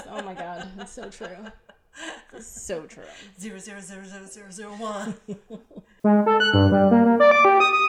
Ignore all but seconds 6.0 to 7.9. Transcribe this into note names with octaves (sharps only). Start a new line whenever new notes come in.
G#3
A4
F#6
G2
G3
A#3
A#3
D5
D6
G4
D#6
D#6